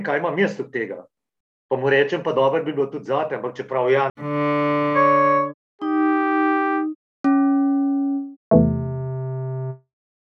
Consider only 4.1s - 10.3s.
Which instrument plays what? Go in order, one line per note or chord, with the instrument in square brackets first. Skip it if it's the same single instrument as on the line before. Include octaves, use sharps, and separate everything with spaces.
[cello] D3
[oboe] C#5
[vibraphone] D#4 [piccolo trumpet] G4
[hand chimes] C#4
[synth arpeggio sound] E2 E3 A3 [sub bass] C3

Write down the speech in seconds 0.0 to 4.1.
kaj imam jaz od tega. Pa mu rečem, pa dobro bi bilo tudi zate, ampak če pravi, ja,